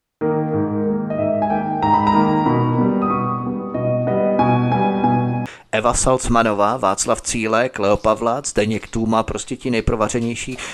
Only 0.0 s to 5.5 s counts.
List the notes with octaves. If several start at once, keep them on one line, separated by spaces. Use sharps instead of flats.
D#3 A#3
G#2
D#3 A#3
D#5
G#2 E5
G#5
D#3 A#3 G5
G#2 A#5
B5
A#5
D#3 A#3
B2 B5
G3 B3
D#6
B2 C#6
G3 B3
B2 D#5
G3 B3 D#5
B2 G#5
G3 B3 G#5
B2 G#5